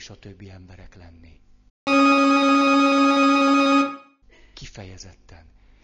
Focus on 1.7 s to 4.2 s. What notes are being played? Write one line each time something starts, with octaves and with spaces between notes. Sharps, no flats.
C#4 D#6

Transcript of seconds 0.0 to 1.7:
stb. emberek lenni.